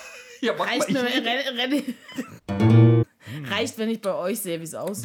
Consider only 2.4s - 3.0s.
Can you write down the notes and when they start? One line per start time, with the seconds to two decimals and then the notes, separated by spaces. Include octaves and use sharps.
2.49 G2
2.60 A2
2.70 A#2